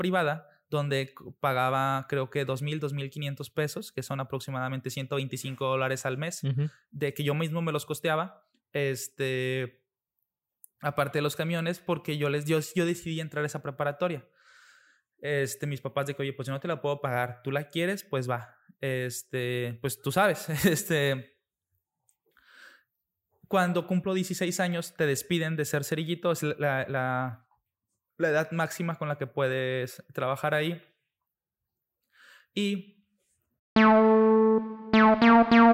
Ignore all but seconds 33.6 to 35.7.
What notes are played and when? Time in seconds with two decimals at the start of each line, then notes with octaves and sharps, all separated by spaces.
33.76 A3
34.93 A3
35.22 A#3
35.51 A#3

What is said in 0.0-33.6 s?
privada donde pagaba creo que 2.000, 2.500 pesos, que son aproximadamente 125 dólares al mes, de que yo mismo me los costeaba. Este, aparte de los camiones, porque yo les yo, yo decidí entrar a esa preparatoria este, mis papás de que, oye, pues yo no te la puedo pagar, tú la quieres, pues va. Este, pues tú sabes, este, cuando cumplo 16 años te despiden de ser cerillito, es la, la, la edad máxima con la que puedes trabajar ahí. Y,